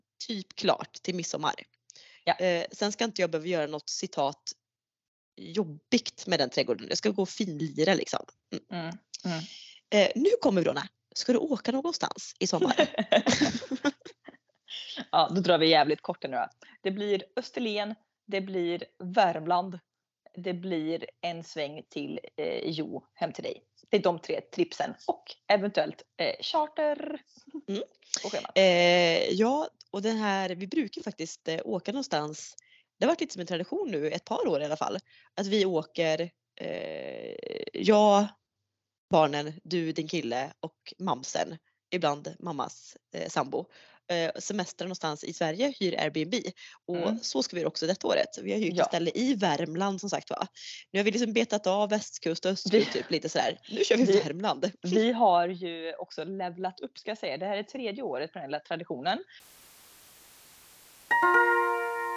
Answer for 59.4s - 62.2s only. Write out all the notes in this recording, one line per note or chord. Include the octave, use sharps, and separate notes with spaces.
A#5
F4
A#4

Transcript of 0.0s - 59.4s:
typ klart till midsommar. Ja. Eh, sen ska inte jag behöva göra något citat jobbigt med den trädgården. Jag ska gå och finlira liksom. Mm. Mm. Eh, nu kommer Bronna. Ska du åka någonstans i sommar? Ja, då drar vi jävligt kort nu. Det blir Österlen, det blir Värmland, det blir en sväng till eh, Jo hem till dig. Det är de tre tripsen och eventuellt eh, charter Mm. Eh, ja, och den här, vi brukar faktiskt eh, åka någonstans. Det har varit lite som en tradition nu, ett par år i alla fall. Att vi åker, eh, jag, barnen, du, din kille och mamsen. Ibland mammas eh, sambo. Eh, semester någonstans i Sverige, hyr Airbnb. Och Mm. så ska vi göra också detta året. Vi har hyrt Ja. ett ställe i Värmland som sagt va. Nu har vi liksom betat av västkust och östkust typ lite sådär. Nu kör vi Vi- Värmland. Vi har ju också levlat upp ska jag säga. Det här är tredje året på den här traditionen.